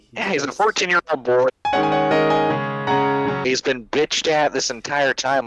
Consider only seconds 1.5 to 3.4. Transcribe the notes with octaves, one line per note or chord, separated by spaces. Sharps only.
G#5
D#3 G#3 C#4 C#5 F#5
G#5
C#5 F#5
D#3 G#3 C#4 A#4 D#5
D#5 G#5
C#3 G#3 C#4
C#3 G#3 C#4 F#5 A#5
C#3 F#3 C#4